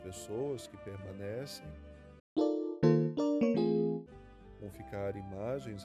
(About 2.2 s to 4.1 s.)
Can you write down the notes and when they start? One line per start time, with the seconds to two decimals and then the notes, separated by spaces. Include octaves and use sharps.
2.37 D#4 F4 A4 A#4 D5
2.83 D#3 A#3 F4 A4 C5
3.17 D4 A#4 D5
3.41 A#3 B3 A#4 C#5
3.54 E3 A3 C4 F4 G#4